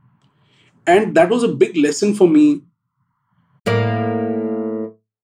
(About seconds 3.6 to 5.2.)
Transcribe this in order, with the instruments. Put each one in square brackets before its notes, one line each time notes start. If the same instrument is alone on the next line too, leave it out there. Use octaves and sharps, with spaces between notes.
[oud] A2 A#3 D5